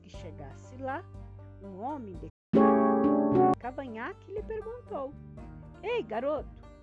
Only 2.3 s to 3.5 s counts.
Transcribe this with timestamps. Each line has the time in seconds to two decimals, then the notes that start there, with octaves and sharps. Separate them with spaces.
2.53 A3 C#4 E4 G4 G#4 C#5
3.04 D4
3.32 C3 C#4 F#4